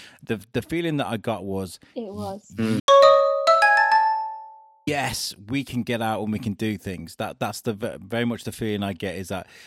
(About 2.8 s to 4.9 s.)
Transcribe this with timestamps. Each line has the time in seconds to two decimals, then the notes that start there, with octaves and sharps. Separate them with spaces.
2.88 C#5 C#6
3.02 D#5 D#6
3.47 E5 E6
3.62 G#5 G#6
3.77 A5 A6
3.92 A5 A6